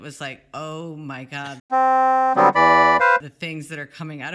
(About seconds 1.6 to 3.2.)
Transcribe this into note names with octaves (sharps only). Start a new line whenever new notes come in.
C4
D3 F#3 G3 B3 C4
E2 E3 D5 B5
B4 C5 F5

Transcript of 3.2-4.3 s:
the things that are coming out